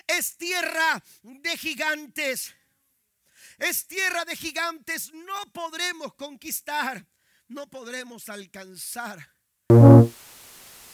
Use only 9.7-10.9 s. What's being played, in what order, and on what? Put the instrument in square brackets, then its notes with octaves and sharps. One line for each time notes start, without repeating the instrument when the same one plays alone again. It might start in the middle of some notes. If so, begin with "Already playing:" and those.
Already playing: [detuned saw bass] A#2
[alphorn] C#4